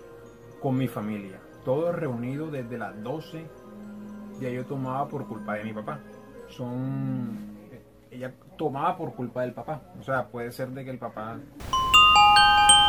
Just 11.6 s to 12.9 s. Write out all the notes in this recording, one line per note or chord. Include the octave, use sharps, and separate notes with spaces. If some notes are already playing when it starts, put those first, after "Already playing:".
C6
D#6 F7
G#5
G6 G7
G#5
G7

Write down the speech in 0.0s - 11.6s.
con mi familia. Todos reunidos desde las 12. Ya yo tomaba por culpa de mi papá. Son. Ella tomaba por culpa del papá. O sea, puede ser de que el papá